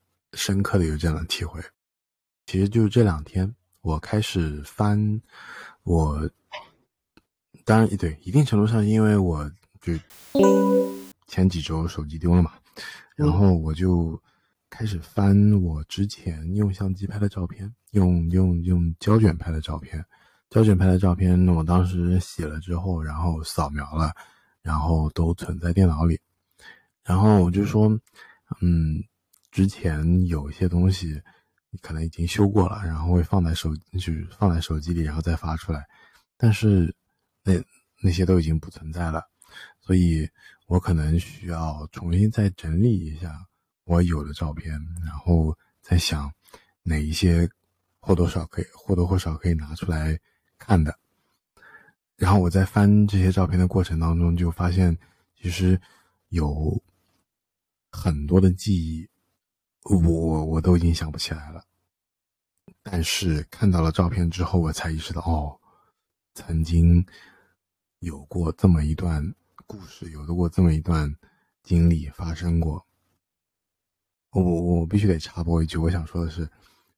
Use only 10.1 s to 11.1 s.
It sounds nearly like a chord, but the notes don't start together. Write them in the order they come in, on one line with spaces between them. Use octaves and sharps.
C#4 G3 B4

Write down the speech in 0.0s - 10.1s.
深刻的有这样的体会。其实就是这两天，我开始翻我，当然对，一定程度上，因为我就